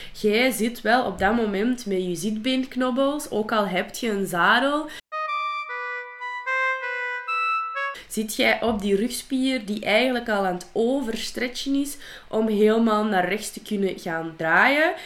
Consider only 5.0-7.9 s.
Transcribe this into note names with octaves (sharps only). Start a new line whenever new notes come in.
D#5
D6
B4
B5
C5
B4
E6
C#5